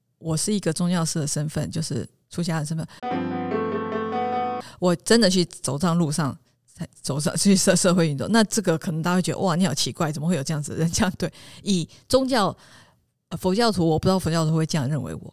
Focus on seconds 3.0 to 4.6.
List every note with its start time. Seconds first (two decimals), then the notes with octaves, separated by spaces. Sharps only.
3.03 B3
3.10 G2 F3 C4
3.31 B3
3.51 A3
3.72 A3
3.92 A3
4.12 B3
4.32 B3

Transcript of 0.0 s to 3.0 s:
我是一个宗教师的身份，就是出家的身份，